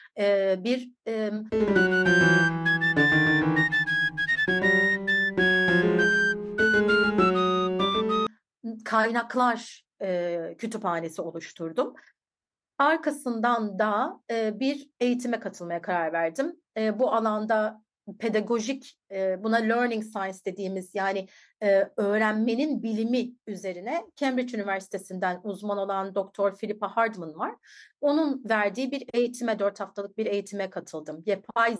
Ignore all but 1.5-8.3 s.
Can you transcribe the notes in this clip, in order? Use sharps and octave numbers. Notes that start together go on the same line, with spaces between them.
A3
G#3
G3
F#3 F#6
F#6
F3 G6
E3
G#6
A6
D3 A6
D#3
D#3
E3
A#6
A6
G#6
G#6
A#6
A6
F#3 G#6
G3 A#6
A6
F#3 G#6
F3
G#3
G6
A3 F#6
G#3
G#3 F6
G#3
F#3 E6
D#6
G3 D6
A3
D#6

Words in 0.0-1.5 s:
e, bir